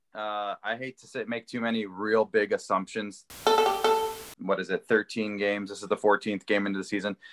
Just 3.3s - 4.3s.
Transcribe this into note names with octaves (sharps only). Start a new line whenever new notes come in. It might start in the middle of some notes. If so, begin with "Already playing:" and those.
A4
A4
G4
A4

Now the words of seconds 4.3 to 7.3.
What is it? 13 games. This is the 14th game into the season.